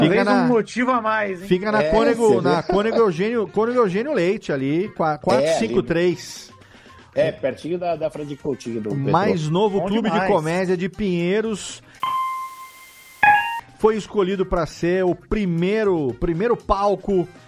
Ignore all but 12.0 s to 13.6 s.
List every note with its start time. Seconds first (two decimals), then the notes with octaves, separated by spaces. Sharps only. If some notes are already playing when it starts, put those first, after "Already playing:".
12.03 C6
13.23 G#5
13.34 A#5